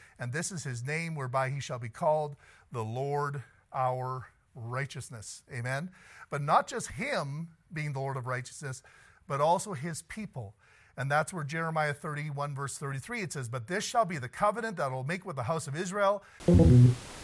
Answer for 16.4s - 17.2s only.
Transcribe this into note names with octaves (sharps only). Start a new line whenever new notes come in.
F3
F2
E3
E2
B2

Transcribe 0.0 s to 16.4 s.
and this is his name whereby he shall be called the Lord our righteousness. Amen. But not just him being the Lord of righteousness, but also his people. And that's where Jeremiah 31, verse 33, it says, But this shall be the covenant that I will make with the house of Israel.